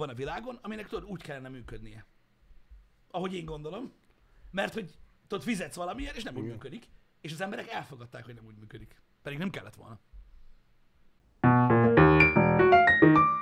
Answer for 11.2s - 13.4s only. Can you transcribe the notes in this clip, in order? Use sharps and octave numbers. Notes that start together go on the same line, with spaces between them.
B2
A#2
A#3
D#2
D7
E1
F#4
F5
A#6
D#3
D6